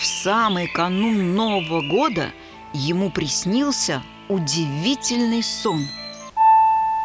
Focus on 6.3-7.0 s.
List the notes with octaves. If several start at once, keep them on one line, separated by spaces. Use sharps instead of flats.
A5